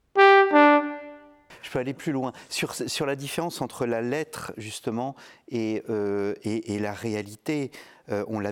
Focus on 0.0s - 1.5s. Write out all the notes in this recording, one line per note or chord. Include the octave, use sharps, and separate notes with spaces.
G4
D4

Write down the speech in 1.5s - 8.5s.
Je peux aller plus loin sur, sur la différence entre la lettre justement et, euh, et, la réalité. Euh, on l'a